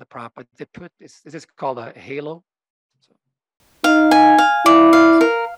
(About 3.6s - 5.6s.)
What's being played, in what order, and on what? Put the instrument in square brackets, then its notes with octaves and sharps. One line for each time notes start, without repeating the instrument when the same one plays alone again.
[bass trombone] D#4 [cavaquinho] F5
[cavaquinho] G#5
F5
[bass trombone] E4 [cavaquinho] D5
[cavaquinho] F5
A#4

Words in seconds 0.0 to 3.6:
prop, but they put this. This is called a halo. So,